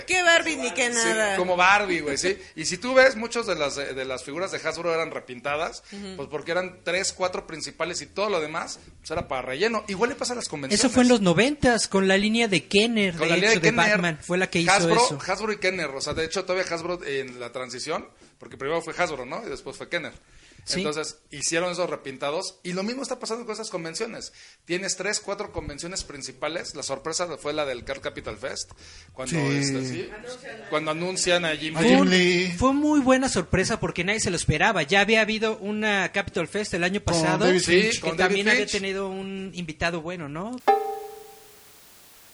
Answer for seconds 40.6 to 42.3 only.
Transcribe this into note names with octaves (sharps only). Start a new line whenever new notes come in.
G#4 A4 G5